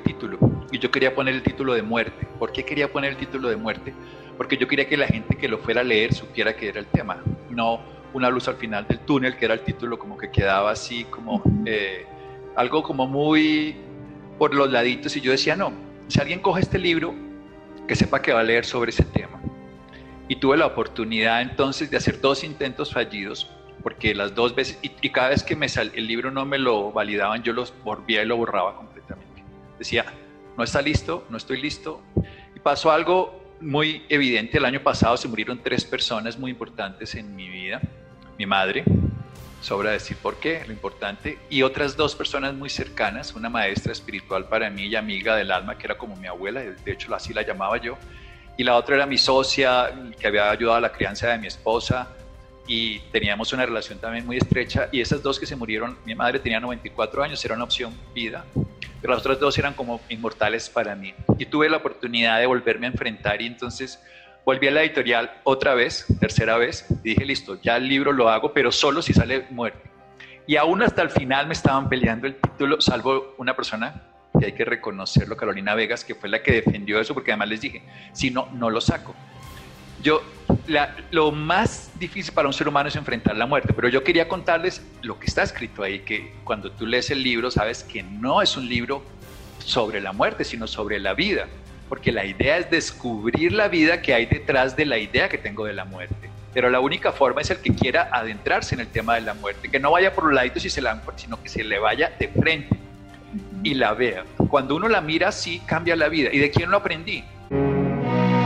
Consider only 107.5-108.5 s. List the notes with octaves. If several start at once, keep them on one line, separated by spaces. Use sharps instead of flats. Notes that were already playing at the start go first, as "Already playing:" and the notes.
Already playing: D#2 C#3 F#3
B2 F#3 B3 D#4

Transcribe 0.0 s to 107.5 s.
título y yo quería poner el título de muerte. ¿Por qué quería poner el título de muerte? Porque yo quería que la gente que lo fuera a leer supiera que era el tema, no una luz al final del túnel, que era el título como que quedaba así como eh, algo como muy por los laditos y yo decía, no, si alguien coge este libro, que sepa que va a leer sobre ese tema. Y tuve la oportunidad entonces de hacer dos intentos fallidos, porque las dos veces, y, cada vez que me sal, el libro no me lo validaban, yo lo volvía y lo borraba completamente. Decía, no está listo, no estoy listo. Y pasó algo muy evidente, el año pasado se murieron tres personas muy importantes en mi vida. Mi madre, sobra decir por qué, lo importante, y otras dos personas muy cercanas, una maestra espiritual para mí y amiga del alma, que era como mi abuela, de hecho así la llamaba yo, y la otra era mi socia, que había ayudado a la crianza de mi esposa, y teníamos una relación también muy estrecha, y esas dos que se murieron, mi madre tenía 94 años, era una opción vida, pero las otras dos eran como inmortales para mí. Y tuve la oportunidad de volverme a enfrentar y entonces volví a la editorial otra vez, tercera vez, y dije, listo, ya el libro lo hago, pero solo si sale muerte. Y aún hasta el final me estaban peleando el título, salvo una persona que hay que reconocerlo, Carolina Vegas, que fue la que defendió eso, porque además les dije, si no, no lo saco. Yo, lo más difícil para un ser humano es enfrentar la muerte, pero yo quería contarles lo que está escrito ahí, que cuando tú lees el libro sabes que no es un libro sobre la muerte, sino sobre la vida, porque la idea es descubrir la vida que hay detrás de la idea que tengo de la muerte. Pero la única forma es el que quiera adentrarse en el tema de la muerte, que no vaya por los laditos y se la, sino que se le vaya de frente y la vea. Cuando uno la mira así, cambia la vida. ¿Y de quién lo aprendí?